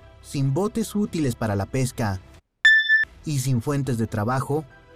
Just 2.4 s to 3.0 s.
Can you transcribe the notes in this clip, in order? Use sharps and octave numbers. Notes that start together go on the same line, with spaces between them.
A6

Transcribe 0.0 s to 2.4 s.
sin botes útiles para la pesca